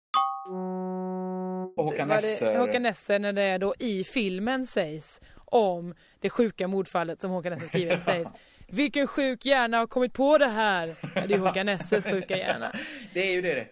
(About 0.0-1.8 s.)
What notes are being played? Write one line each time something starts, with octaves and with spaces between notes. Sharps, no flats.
G5 C#6 D#6
F#3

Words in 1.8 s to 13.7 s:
Håkan Nesser. Håkan Nesser när det då i filmen sägs om det sjuka mordfallet som Håkan Nesser skrivit sägs Vilken sjuk hjärna har kommit på det här? Ja, det är Håkan Nessers sjuka hjärna. Det är ju det.